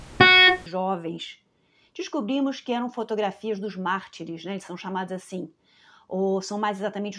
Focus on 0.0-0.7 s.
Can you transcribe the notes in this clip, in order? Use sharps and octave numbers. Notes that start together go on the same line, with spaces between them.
F#4